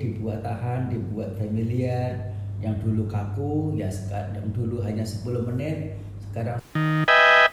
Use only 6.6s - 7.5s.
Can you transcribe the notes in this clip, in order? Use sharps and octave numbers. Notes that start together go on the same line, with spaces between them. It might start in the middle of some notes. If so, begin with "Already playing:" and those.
D#3
B4 D#5 E5 G5 G#5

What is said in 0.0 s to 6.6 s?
dibuat tahan, dibuat familiar. Yang dulu kaku, ya sekarang dulu hanya 10 menit, sekarang